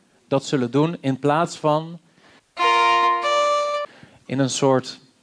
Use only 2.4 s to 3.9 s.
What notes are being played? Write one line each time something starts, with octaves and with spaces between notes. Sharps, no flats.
F4 A#4
D5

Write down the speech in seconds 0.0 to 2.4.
dat zullen doen in plaats van